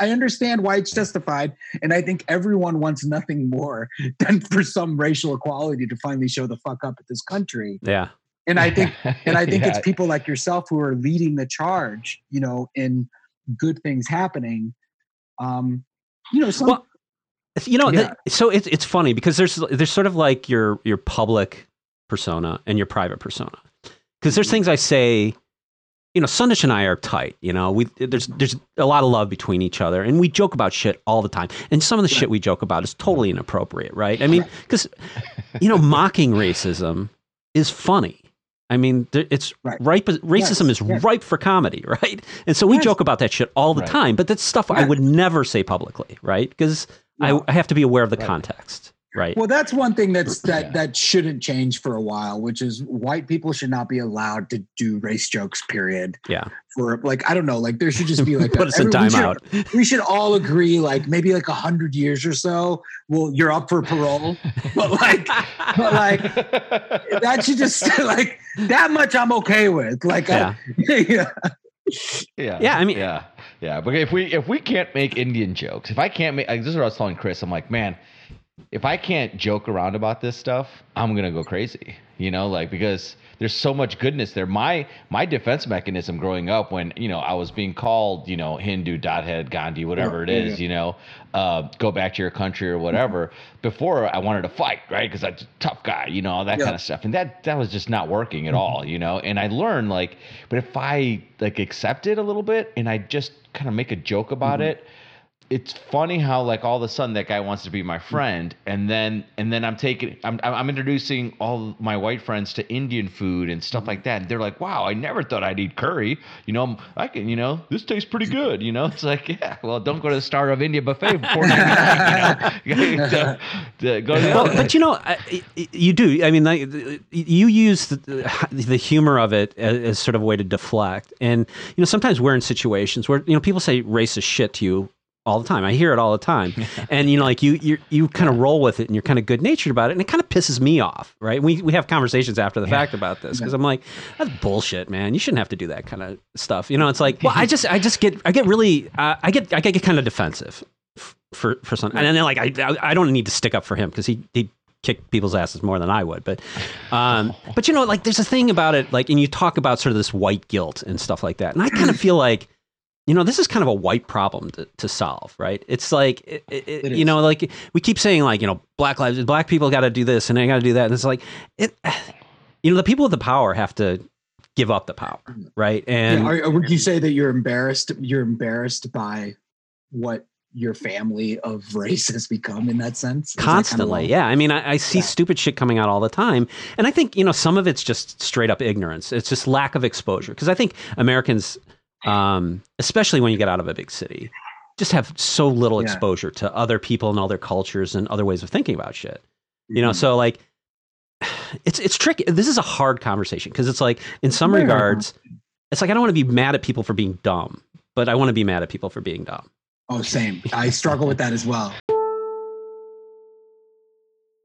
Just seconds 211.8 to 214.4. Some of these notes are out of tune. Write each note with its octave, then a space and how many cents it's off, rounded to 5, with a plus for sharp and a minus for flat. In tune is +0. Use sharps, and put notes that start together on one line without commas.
A4 +0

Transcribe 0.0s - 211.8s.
I understand why it's justified, and I think everyone wants nothing more than for some racial equality to finally show the fuck up at this country. yeah. And I think, and I think Yeah. it's people like yourself who are leading the charge. You know, in good things happening. Um, you know, some Well, You know, Yeah. the, so it's it's funny because there's there's sort of like your your public persona and your private persona. Because there's things I say, you know, Sandesh and I are tight. You know, we there's there's a lot of love between each other, and we joke about shit all the time. And some of the shit we joke about is totally inappropriate, right? I mean, because you know, mocking racism is funny. I mean, it's Right. ripe. Racism Yes, is yes. ripe for comedy, right? And so we Yes. joke about that shit all the Right. time. But that's stuff I would never say publicly, right? Because I, I have to be aware of the Right. context, right? Well, that's one thing that's that Yeah. that shouldn't change for a while, which is white people should not be allowed to do race jokes. Period. yeah. For like, I don't know, like there should just be like Put a- us in every- we should- timeout. We should all agree, like maybe like a hundred years or so. Well, you're up for parole, but like, but like that should just like that much. I'm okay with. Like, Yeah. I, yeah, Yeah. Yeah, I mean- yeah, yeah. But if we if we can't make Indian jokes, if I can't make, like, this is what I was telling Chris. I'm like, man, if I can't joke around about this stuff, I'm gonna go crazy. You know, like because there's so much goodness there. My my defense mechanism growing up, when you know I was being called, you know, Hindu, dothead, Gandhi, whatever it is, yeah. you know, uh, go back to your country or whatever. Before I wanted to fight, right? Because I'm a tough guy, you know, all that Yeah. kind of stuff, and that that was just not working at all, you know. And I learned like, but if I like accept it a little bit and I just kind of make a joke about it, it's funny how like all of a sudden that guy wants to be my friend, and then and then I'm taking I'm I'm introducing all my white friends to Indian food and stuff like that. And they're like, wow, I never thought I'd eat curry. You know, I can, you know, this tastes pretty good. You know, it's like, yeah, well, don't go to the Star of India buffet for four ninety nine. You know, to, to go to Well, but you know, you do. I mean, like, you use the, the humor of it as, as sort of a way to deflect. And you know, sometimes we're in situations where you know people say racist shit to you all the time. I hear it all the time, and you know, like you you you kind of roll with it, and you're kind of good natured about it, and it kind of pisses me off, right? We we have conversations after the fact about this because I'm like, that's bullshit, man. You shouldn't have to do that kind of stuff. You know, it's like, well, I just I just get I get really uh, I get I get kind of defensive for for some, and then like I I I don't need to stick up for him because he he kick people's asses more than I would. But, um, but you know, like there's a thing about it, like, and you talk about sort of this white guilt and stuff like that, and I kind of feel like, you know, this is kind of a white problem to, to solve, right? It's like, it, it, It you know, like we keep saying, like, you know, black lives, black people got to do this and they got to do that, and it's like, it, you know, the people with the power have to give up the power, right? And Yeah, are, would you say that you're embarrassed? You're embarrassed by what your family of race has become in that sense? Is that kind of constantly yeah i mean I, I see Yeah. stupid shit coming out all the time and i think you know some of it's just straight up ignorance it's just lack of exposure because i think americans um, especially when you get out of a big city just have so little Yeah. exposure to other people and other cultures and other ways of thinking about shit you know Mhm. so like it's it's tricky this is a hard conversation because it's like in some hard regards it's like i don't want to be mad at people for being dumb but i want to be mad at people for being dumb Oh, same. I struggle with that as well.